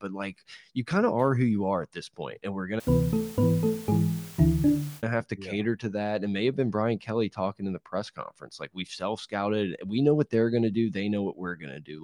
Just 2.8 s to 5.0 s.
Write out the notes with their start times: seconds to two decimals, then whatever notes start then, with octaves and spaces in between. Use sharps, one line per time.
2.87 D2 C3 E3 B3 B4
3.13 A3 A4
3.38 G#2 B3 B4
3.42 E3
3.63 A3 A4
3.88 G#2 E3 G#3 G#4
4.38 D2 D3 E3 E4
4.64 D3 D4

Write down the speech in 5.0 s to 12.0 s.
to have to Yeah. cater to that. And may have been Brian Kelly talking in the press conference. Like, we've self scouted. We know what they're going to do. They know what we're going to do.